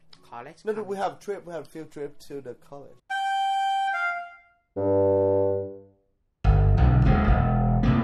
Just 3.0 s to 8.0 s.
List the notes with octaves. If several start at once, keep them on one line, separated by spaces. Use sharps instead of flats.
G5
F5
G2
G1
B1 D3
D1 D#2 A2 G#3
E1
A2 C3 A#3